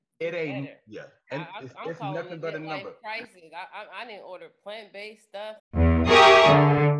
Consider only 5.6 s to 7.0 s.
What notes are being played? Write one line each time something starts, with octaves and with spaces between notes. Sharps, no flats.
E2
G4 G#4 A#4 E5 C#6 D#6
D3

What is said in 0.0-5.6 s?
it ain't better. yeah. And I, it's, it's nothing but a number. Crisis. I, I, I didn't order plant-based stuff.